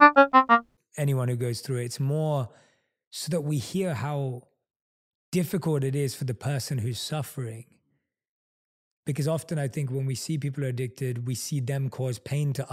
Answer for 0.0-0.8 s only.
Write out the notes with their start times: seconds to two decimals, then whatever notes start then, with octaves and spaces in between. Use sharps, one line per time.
0.01 D4
0.17 C#4
0.34 C4
0.50 A#3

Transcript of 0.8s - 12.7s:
anyone who goes through it. It's more so that we hear how difficult it is for the person who's suffering. Because often I think when we see people addicted, we see them cause pain to